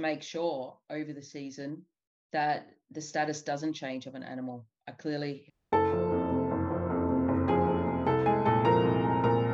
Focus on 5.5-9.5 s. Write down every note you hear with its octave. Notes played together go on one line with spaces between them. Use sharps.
F#1 A4 A5
F3
F2
C3
F#1
F3
F2
C3
F#1
F3 G#4 G#5
F2
C3
C2 A4 A5
G#3 G#4 G#5
A#2 A4 A5
F3 A#4 A#5
C2
G#3
A#2 A#4 A#5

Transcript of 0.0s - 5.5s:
make sure over the season that the status doesn't change of an animal. A clearly